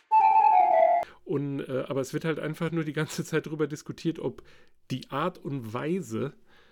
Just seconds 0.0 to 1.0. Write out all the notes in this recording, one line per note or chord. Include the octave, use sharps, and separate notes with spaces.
A5
G5
A5
G#5
F#5
F5
E5
F5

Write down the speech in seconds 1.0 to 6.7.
Und, äh, aber es wird halt einfach nur die ganze Zeit darüber diskutiert, ob die Art und Weise